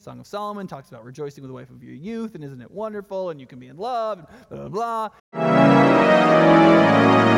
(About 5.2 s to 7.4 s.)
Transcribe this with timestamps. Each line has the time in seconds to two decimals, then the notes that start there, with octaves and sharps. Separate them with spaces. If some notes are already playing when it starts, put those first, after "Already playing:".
5.32 C#3 E3 G3 A#3 C#4 E5
5.78 F#3 A#3 D#4 D#5
6.23 E3 G#3 C#4 E4 D5
6.70 A2 F#3 A#3 C#4 D#5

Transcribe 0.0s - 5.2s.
Song of Solomon talks about rejoicing with the wife of your youth, and isn't it wonderful? And you can be in love, and blah blah blah.